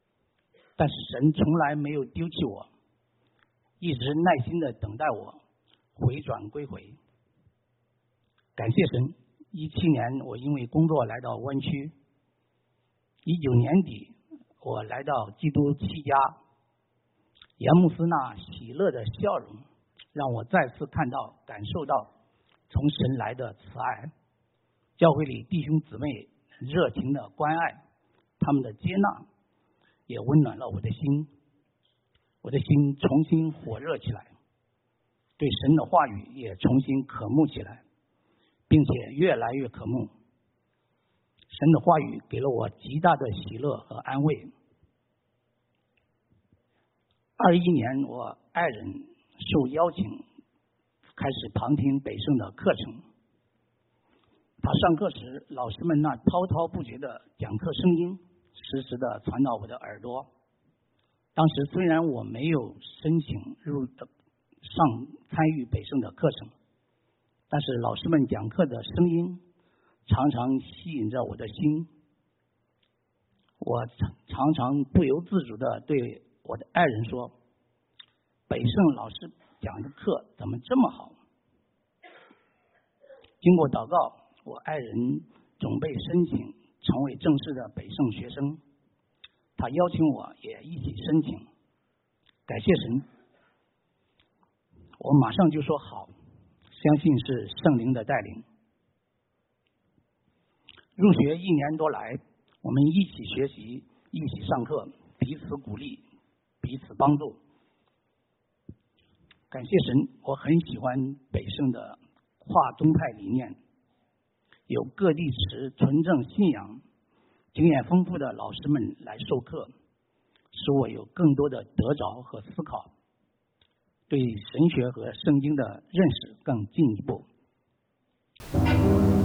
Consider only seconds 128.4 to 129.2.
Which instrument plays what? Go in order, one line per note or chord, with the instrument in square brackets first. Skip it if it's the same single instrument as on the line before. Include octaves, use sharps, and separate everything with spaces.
[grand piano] G#1 [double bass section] E2 G2
[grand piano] G#2 G3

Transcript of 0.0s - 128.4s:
但是神从来没有丢弃我，一直耐心的等待我回转归回。感谢神，一七年我因为工作来到湾区，一九年底我来到基督七家，严牧斯那喜乐的笑容，让我再次看到、感受到从神来的慈爱。教会里弟兄姊妹热情的关爱，他们的接纳也温暖了我的心，我的心重新火热起来，对神的话语也重新渴慕起来，并且越来越渴慕。神的话语给了我极大的喜乐和安慰。二一年，我爱人受邀请开始旁听北圣的课程。他上课时，老师们那滔滔不绝的讲课声音，时时的传到我的耳朵。当时虽然我没有申请入的上参与北圣的课程，但是老师们讲课的声音常常吸引着我的心。我常常不由自主的对我的爱人说：“北圣老师讲的课怎么这么好？”经过祷告。我爱人准备申请成为正式的北圣学生，他邀请我也一起申请。感谢神，我马上就说好，相信是圣灵的带领。入学一年多来，我们一起学习，一起上课，彼此鼓励，彼此帮助。感谢神，我很喜欢北圣的跨宗派理念。有各地持纯正信仰、经验丰富的老师们来授课，使我有更多的得着和思考，对神学和圣经的认识更进一步，